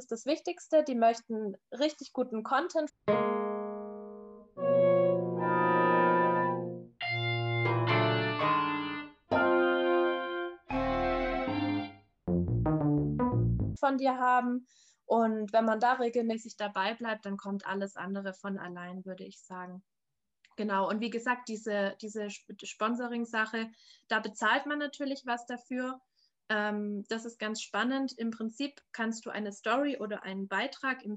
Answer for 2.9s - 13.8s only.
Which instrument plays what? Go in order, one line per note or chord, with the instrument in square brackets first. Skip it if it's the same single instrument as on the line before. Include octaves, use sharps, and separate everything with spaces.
[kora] G#3 A#3
[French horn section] B2 F3 A#3 [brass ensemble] C#5
[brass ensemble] C#4 D#4 A#4 [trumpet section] G5 A5 B5
[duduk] A#2 [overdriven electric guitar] F5
[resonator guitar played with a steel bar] E3 [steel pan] G4 A#4
[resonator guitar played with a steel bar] C#3 F#3 A3 [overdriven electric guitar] D4 [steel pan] A5 C6
[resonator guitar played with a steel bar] G2 D#3 G#3 [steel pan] D#5 C#6
[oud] C4 [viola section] F4 G5 [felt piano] D#5 A5 F6
[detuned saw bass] D#1 [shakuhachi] C4 [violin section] F4 E5 F#5 [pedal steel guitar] G#5 C#6
[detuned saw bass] G#2 [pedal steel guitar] D4 A#5 [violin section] F5 G5
[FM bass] F2
A#1
D#3
D3
D2
B3
A#1
G#1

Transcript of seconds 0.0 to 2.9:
ist das Wichtigste. Die möchten richtig guten Content